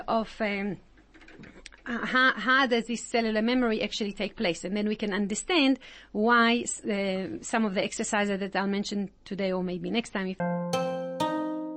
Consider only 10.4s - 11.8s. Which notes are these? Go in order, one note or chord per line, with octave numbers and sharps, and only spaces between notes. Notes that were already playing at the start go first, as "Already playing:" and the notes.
Already playing: F3 C5
C4
D#4